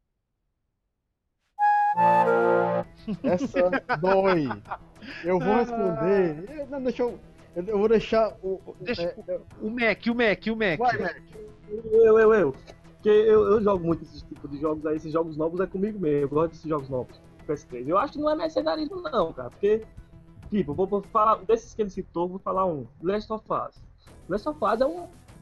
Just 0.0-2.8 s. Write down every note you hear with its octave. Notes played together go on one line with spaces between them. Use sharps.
G#5
A#2 F3 A5
A#4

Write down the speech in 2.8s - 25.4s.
Essa dói. Eu vou responder. Eh, Não, deixa eu. Eu vou deixar o. Deixa- é, é, O Mac, o Mac, o Mac. vai, Mac. Eu, eu, eu. Porque eu, eu jogo muito esses tipos de jogos aí, esses jogos novos é comigo mesmo. Eu gosto desses jogos novos. PS3. Eu acho que não é mercenarismo, não, cara. Porque, tipo, vou, vou falar. Desses que ele citou, vou falar um. Last of Us. Last of Us é um